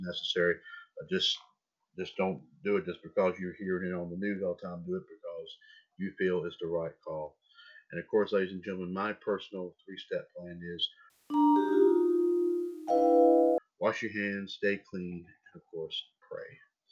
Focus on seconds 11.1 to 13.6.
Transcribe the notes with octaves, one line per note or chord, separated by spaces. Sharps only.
D4 A#5
F#4 G4
D#4 F4
D4 E4 B4 D#5 F5 G5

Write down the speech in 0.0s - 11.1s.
necessary. But just just don't do it just because you're hearing it on the news all the time. Do it because you feel it's the right call. And of course, ladies and gentlemen, my personal three-step plan is